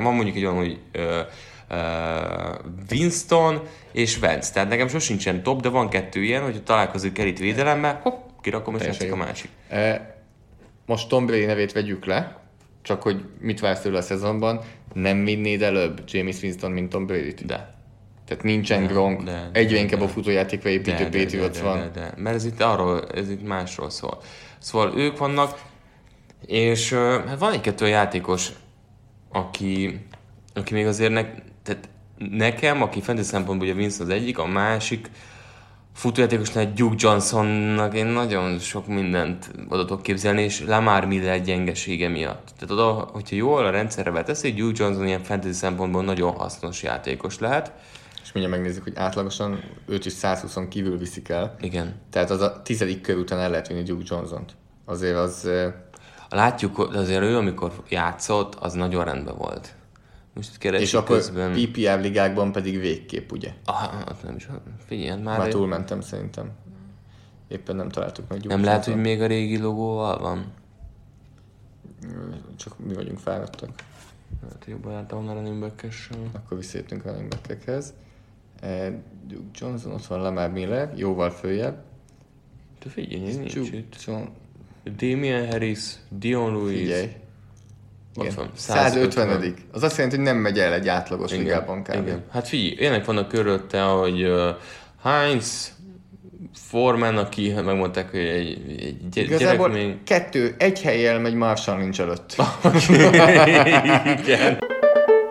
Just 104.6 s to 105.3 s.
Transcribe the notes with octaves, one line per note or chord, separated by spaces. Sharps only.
B4
C5
D5
D5
A4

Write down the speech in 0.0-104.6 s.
Van mondjuk egy olyan, hogy ö, ö, Winston és Vance. Tehát nekem sosincsen top, de van kettő ilyen, hogy találkozik Kerit védelemmel, hopp, kirakom és játszik a másik. E, Most Tom Brady nevét vegyük le, csak hogy mit vársz tőle a szezonban, nem vinnéd előbb James Winston, mint Tom Brady-t. De. Tehát nincsen Gronk, de- egyre de- inkább a de. futójátékra építő Patriots de, van. de, de, mert ez itt arról, ez itt másról szól. Szóval ők vannak, és hát van egy-kettő játékos, aki, aki még azért ne, tehát nekem, aki fantasy szempontból ugye Vince az egyik, a másik futójátékosnál Duke Johnsonnak én nagyon sok mindent oda tudok képzelni, és Lamar Miller gyengesége miatt. Tehát oda, hogyha jól a rendszerre beteszi, Duke Johnson ilyen fantasy szempontból nagyon hasznos játékos lehet. És mindjárt megnézzük, hogy átlagosan őt is 120 kívül viszik el. Igen. Tehát az a tizedik kör után el lehet vinni Duke Johnson-t. Azért az... Látjuk, azért ő, amikor játszott, az nagyon rendben volt. Most keresik És akkor közben... PPR ligákban pedig végképp, ugye? Aha, hát nem is, figyelj, hát már, Már már túlmentem szerintem. Éppen nem találtuk meg nem lehet, hogy még a régi logóval van. Csak mi vagyunk fáradtak. Hát jobban jártam a running back Akkor visszajöttünk running back-ekhez. Eh, Duke Johnson, ott van Lamar Miller, jóval följebb. De figyelj, ez nincs Duke itt. John... Damien Harris, Dion Lewis. Figyelj. Igen. van. 150 Az azt jelenti, hogy nem megy el egy átlagos ligában kb. igen. Hát figyelj, ilyenek vannak körülötte, hogy uh, Heinz, Foreman, aki hát megmondták, hogy egy, egy gy- Igazából gyerek még... kettő, egy helyjel megy Marshall nincs előtt. Igen.